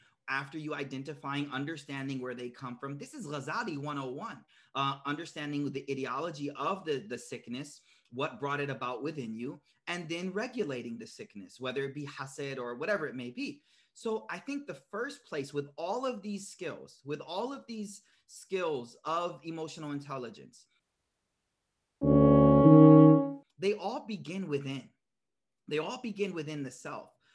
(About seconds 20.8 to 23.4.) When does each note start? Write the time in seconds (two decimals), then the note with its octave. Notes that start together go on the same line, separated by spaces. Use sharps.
22.03 D2 C#4
22.64 D#3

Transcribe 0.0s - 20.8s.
After you identifying, understanding where they come from. This is Ghazali 101. Uh, understanding the ideology of the, the sickness, what brought it about within you, and then regulating the sickness, whether it be hased or whatever it may be. So I think the first place with all of these skills, with all of these skills of emotional intelligence,